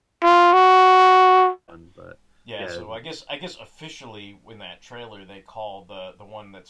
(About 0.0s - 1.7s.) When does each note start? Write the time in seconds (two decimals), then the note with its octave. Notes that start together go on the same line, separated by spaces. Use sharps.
0.23 F4
0.53 F#4